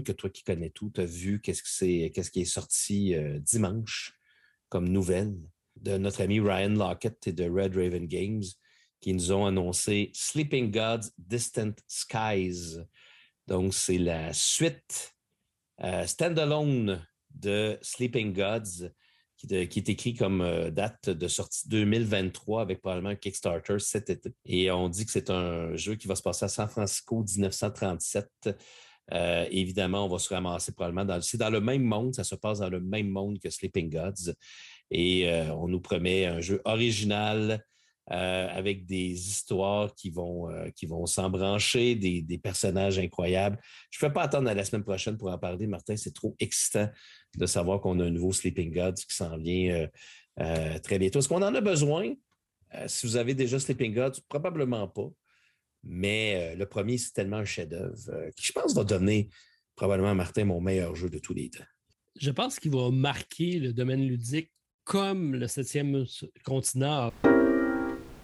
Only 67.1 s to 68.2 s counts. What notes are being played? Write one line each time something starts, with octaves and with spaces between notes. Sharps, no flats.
C4 C#4 E4 G4 A#4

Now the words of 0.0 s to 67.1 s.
que toi qui connais tout, tu as vu qu'est-ce, qui est sorti euh, dimanche comme nouvelle de notre ami Ryan Lockett et de Red Raven Games qui nous ont annoncé Sleeping Gods Distant Skies. Donc, c'est la suite euh, standalone de Sleeping Gods qui, est écrit comme euh, date de sortie 2023 avec probablement un Kickstarter cet été. Et on dit que c'est un jeu qui va se passer à San Francisco 1937. Euh, évidemment, on va se ramasser probablement dans, c'est dans le même monde, ça se passe dans le même monde que Sleeping Gods. Et euh, on nous promet un jeu original, euh, avec des histoires qui vont, euh, vont s'embrancher, des, personnages incroyables. Je ne peux pas attendre à la semaine prochaine pour en parler, Martin. C'est trop excitant de savoir qu'on a un nouveau Sleeping Gods qui s'en vient euh, très bientôt. Est-ce qu'on en a besoin? si vous avez déjà Sleeping Gods, probablement pas. Mais le premier, c'est tellement un chef-d'œuvre qui, je pense, va devenir probablement, Martin, mon meilleur jeu de tous les temps. Je pense qu'il va marquer le domaine ludique comme le septième continent